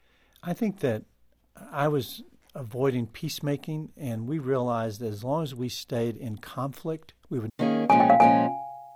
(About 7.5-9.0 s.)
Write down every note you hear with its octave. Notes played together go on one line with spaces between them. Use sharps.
D#3 A#3 C#4 G#4
A#2 F3 G#3 C#4 G#5
G5
F5
A#2 F3 G#3 C#4 G#5